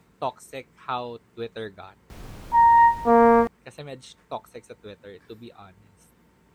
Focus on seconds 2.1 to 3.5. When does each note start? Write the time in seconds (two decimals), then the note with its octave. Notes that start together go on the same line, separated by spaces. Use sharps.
2.53 A#5
3.06 A#3